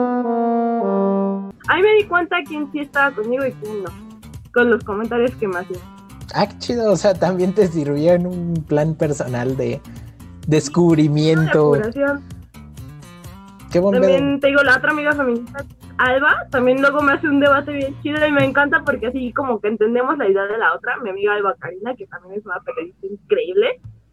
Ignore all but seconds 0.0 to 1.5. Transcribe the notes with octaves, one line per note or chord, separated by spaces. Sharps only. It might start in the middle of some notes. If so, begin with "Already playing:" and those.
Already playing: B3
A#3
G3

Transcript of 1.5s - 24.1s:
ahí me di cuenta quién sí estaba conmigo y quién no, con los comentarios que hacían. Ah, qué chido, o sea, también te sirvió en un plan personal de descubrimiento. De. Qué. También te digo, la otra amiga feminista, Alba, también luego me hace un debate bien chido y me encanta porque así como que entendemos la idea de la otra, mi amiga Alba Karina, que también es una periodista increíble,